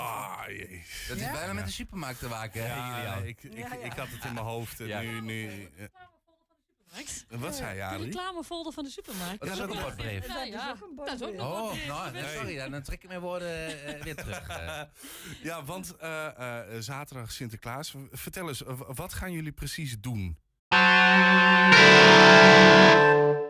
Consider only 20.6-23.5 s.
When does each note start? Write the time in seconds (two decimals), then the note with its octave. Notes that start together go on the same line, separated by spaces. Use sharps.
20.73 F#3 C5 A5
21.73 D3 E4 A#4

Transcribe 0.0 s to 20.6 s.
Ah, jee. Dat is Ja? bijna met de supermarkt te maken, hè, Ja, ik, ik, Ja, ja. ik had het in mijn hoofd. En Ja. nu, nu, eh, wat zei je, De Adrie? reclamefolder van de supermarkt. Dat is ook een bordbrief. Ja, ja. Dat is ook een Dat is ook een Oh, bordbrief. nou, nee, sorry, dan trek ik mijn woorden eh, weer terug. eh. Ja, want eh, eh, zaterdag Sinterklaas. Vertel eens, eh, wat gaan jullie precies doen?